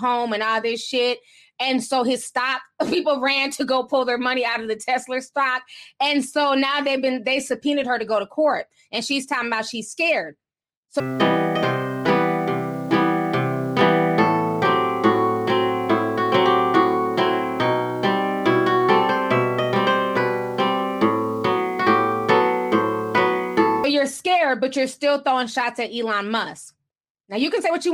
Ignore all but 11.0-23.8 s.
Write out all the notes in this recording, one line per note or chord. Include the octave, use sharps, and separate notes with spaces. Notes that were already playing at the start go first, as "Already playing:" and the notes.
Already playing: C3 E5
E3 G3 B3 D#5
D#5
C3 C5
E3 G3 B3 B4
C3
E3 G3 B3
C3
E3 G3 B3
A2 A4
F#3 C4 G4
A2 F#4
F#3 C4
A2 E4
F#4
F#3 C4
G4
A2 F#4
F#3 C4 E4
B2 D#4
G3 C4
B2 E4
F#4
G3 C4 A4
C5
B2 E5
D#5
G3 C4
C5
B2 B4
G3 C4
A2
F#3 B3
F#4
A2 G4
F#3 B3 A4
A2 C5
F#3 B3 B4
A2 A4